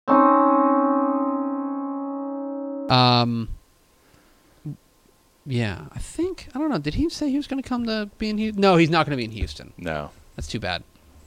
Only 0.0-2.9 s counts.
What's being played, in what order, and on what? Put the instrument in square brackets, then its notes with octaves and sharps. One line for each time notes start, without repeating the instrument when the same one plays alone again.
[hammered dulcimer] C4 C#4 D#4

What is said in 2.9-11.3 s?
Um, yeah, I think I don't know. Did he say he was going to come to be in Houston? No, he's not going to be in Houston. no, That's too bad.